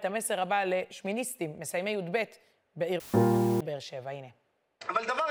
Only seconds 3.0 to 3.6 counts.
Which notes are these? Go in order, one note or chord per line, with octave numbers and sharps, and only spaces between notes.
A#2 G3 A#3 F4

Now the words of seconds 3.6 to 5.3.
באר שבע. הנה. אבל דבר